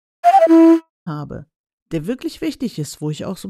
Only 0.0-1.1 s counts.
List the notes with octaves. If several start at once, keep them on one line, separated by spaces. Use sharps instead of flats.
F5
G5
E5
E4